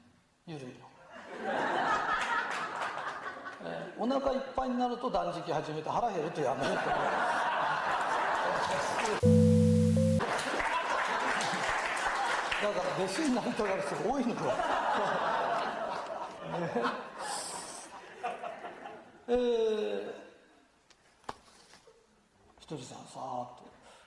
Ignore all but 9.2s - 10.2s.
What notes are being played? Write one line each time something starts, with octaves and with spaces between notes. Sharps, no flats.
G2 E3 A3 B4
C5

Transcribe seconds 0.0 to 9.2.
緩いの、えー、お腹いっぱいになると断食始めて腹減るとやめると。